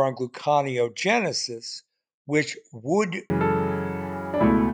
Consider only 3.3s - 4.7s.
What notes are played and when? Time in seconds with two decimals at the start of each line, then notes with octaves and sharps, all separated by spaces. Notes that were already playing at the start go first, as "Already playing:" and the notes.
Already playing: F#2 C#3 E3 G#3
3.41 A4
4.34 D4
4.40 C#2 B2 A3 E4